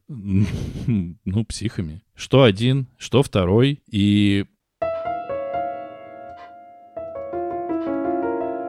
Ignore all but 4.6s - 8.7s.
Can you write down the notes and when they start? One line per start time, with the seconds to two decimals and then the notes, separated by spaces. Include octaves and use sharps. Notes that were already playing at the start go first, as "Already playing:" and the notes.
4.82 E5
5.05 F5
5.29 C#5
5.54 F5
6.97 E5
7.15 C#5
7.33 F4
7.51 F4
7.69 E4
7.87 C#4
8.05 F4
8.22 A#4
8.41 E5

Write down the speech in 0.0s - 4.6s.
ну, психами. Что один, что второй, и